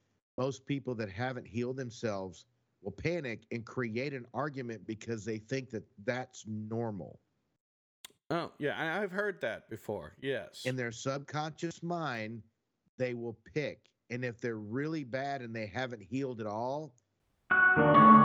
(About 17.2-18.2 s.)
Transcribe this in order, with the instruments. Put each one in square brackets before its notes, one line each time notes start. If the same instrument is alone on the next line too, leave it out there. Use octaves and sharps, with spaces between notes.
[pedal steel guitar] F#4 F#6
D#3 A#3 D4
[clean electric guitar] D2 G4 C#5 [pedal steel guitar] A3